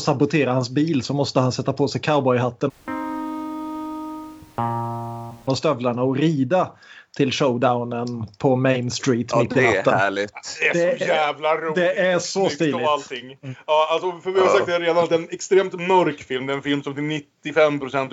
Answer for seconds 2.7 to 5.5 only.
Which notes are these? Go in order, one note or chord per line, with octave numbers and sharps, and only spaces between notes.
C4 D#4
A#2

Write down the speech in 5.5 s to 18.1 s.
och stövlarna och rida till showdownen på Main Street Ja, mitt på det är natten. härligt. Det är Det så är- jävla roligt. det är så stiligt. Och allting. Ja, alltså, för vi har sagt det redan, att det är en extremt mörk film. Det är en film som till 95%